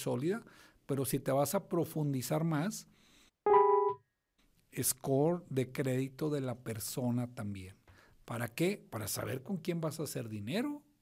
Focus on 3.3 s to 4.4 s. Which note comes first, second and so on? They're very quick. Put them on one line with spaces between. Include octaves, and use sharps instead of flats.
G#4 G4 B5